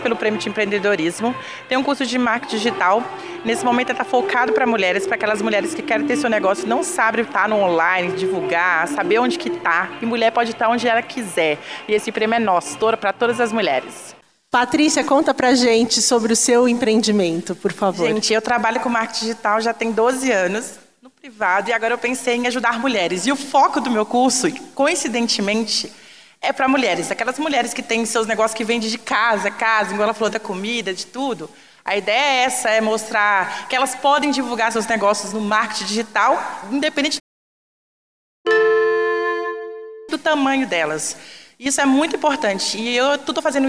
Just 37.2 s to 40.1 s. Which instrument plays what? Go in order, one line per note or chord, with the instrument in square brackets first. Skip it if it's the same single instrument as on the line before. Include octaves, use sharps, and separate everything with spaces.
[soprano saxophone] F4 [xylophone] A4 A6